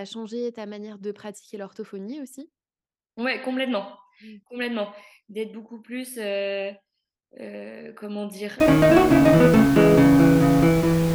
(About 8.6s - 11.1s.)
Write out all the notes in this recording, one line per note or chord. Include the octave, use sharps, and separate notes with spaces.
D#4
D#3 C#4
D#4
D#2 E4
F#4
C#3 E4
D#4
E3
B3
C#3 A3
E3 G#3
C#3
E3
C#3
E3
E3